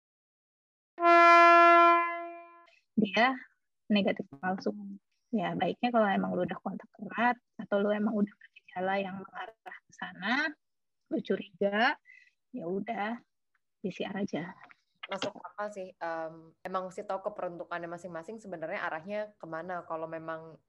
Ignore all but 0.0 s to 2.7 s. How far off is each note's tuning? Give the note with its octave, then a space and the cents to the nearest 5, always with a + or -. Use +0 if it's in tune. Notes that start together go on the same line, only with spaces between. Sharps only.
F4 -40